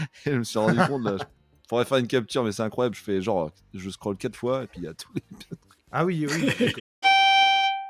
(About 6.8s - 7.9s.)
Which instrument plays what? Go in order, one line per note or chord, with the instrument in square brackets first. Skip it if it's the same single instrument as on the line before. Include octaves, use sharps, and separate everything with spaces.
[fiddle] G5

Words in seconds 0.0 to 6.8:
je me suis rendu compte là. Je pourrais faire une capture, mais c'est incroyable. Je fais genre, je scroll quatre fois et puis il y a tous les. Ah oui, oui.